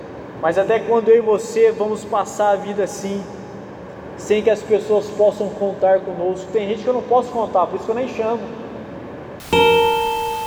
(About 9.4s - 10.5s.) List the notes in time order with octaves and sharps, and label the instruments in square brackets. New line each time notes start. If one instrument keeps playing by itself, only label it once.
[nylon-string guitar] A#4 [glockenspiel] A5 E7 G7